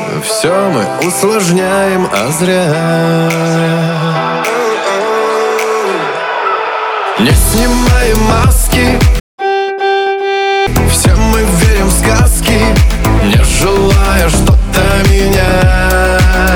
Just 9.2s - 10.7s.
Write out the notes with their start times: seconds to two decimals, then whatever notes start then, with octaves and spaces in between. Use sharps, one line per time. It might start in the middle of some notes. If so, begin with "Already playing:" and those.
9.40 G4
9.80 G4
10.21 G4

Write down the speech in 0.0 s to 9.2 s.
все мы усложняем, а зря. Не снимаем маски,